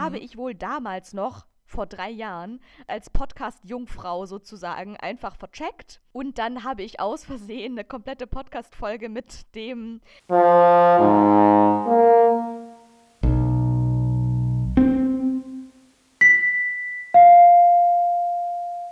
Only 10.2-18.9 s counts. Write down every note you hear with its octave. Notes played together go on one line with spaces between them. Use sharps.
F3
G#2
A#3
B1
C4
B6
F5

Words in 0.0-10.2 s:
habe ich wohl damals noch vor drei Jahren als Podcast-Jungfrau sozusagen einfach vercheckt. Und dann habe ich aus Versehen eine komplette Podcast-Folge mit dem,